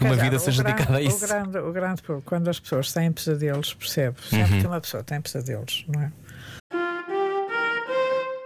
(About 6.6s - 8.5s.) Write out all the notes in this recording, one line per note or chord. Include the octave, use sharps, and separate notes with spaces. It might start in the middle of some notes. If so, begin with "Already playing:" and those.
F4
G4
A#4
C5